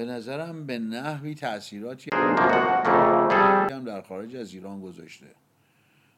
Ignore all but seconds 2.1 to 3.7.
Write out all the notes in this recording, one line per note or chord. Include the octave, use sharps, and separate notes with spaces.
B1 D4 G#4 A#4 C5
F#2 B2 F3 A#3
F#4 F#5
F2 C#3 A3 A#3
G3 G#4 A4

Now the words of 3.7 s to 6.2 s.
هم در خارج از ایران گذاشته.